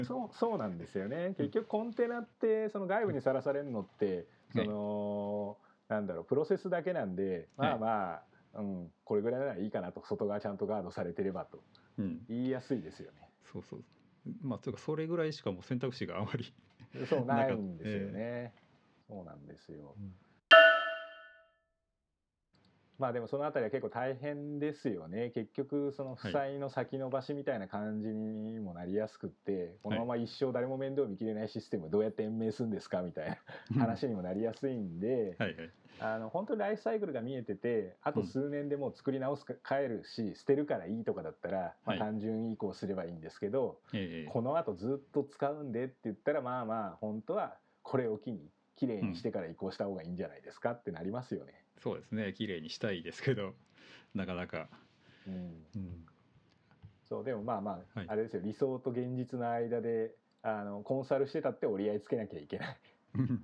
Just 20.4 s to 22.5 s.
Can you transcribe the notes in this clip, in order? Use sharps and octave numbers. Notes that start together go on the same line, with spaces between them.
E5 E6 F#6 A6 F7 G7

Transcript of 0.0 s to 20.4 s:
にそうそうなんですよね。結局コンテナってその外部にさらされるのってその、なんだろうプロセスだけなんでまあはいまあ、うん、これぐらいならいいかなと外側ちゃんとガードされてればと。うん、言いやすいですよね。そうそう。まあというかそれぐらいしかもう選択肢があまり、そう ないんですよね。そうなんですよ。